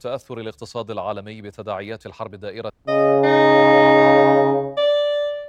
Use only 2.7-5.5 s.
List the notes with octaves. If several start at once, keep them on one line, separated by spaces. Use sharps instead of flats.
C#3 D#5
D#4
D5